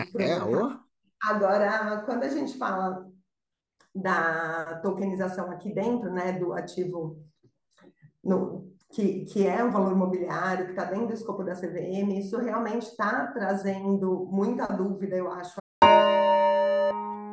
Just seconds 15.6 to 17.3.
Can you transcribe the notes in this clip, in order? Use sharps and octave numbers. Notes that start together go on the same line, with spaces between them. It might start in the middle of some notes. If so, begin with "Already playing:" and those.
G#3 D5 A#5